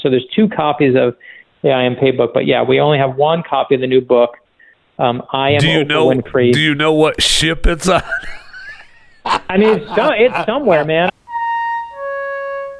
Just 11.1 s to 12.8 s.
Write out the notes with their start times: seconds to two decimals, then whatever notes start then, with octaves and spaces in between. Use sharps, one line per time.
11.30 A#5
11.94 C#5